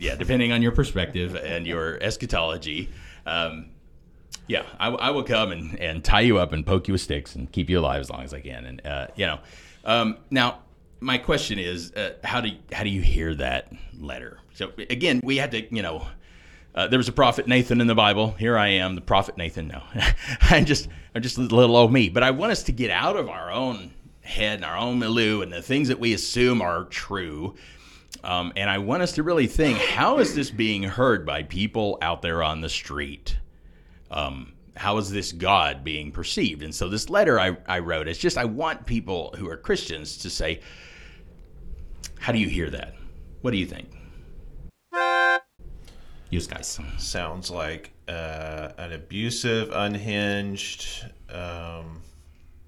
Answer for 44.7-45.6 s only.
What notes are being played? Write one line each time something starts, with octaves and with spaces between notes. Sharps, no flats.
F4 C5 G5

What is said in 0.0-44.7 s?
Yeah. Depending on your perspective and your eschatology. Um, yeah, I, I will come and, and tie you up and poke you with sticks and keep you alive as long as I can. And uh, you know, um, now my question is, uh, how do how do you hear that letter? So again, we had to, you know, uh, there was a prophet Nathan in the Bible. Here I am, the prophet Nathan. No, I'm just I'm just a little old me. But I want us to get out of our own head and our own milieu and the things that we assume are true. Um, and I want us to really think: How is this being heard by people out there on the street? Um, how is this God being perceived? And so this letter I, I wrote, it's just I want people who are Christians to say, how do you hear that? What do you think?